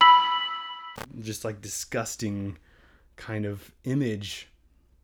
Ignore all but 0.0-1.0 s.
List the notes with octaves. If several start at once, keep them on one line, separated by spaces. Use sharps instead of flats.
B5 E6 B6 F#7